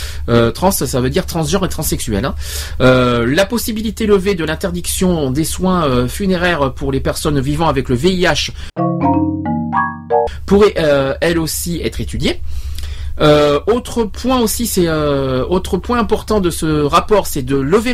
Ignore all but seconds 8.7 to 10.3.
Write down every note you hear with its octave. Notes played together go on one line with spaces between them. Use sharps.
C#3 F3 E4 C5 F5 C#6
F#2 C#4 D4 C5 F5 A#5
D#4
E3 A#3
G5 A#5 B5 C#6 D6 G#6
A#4 D5 F#5 G#5 A5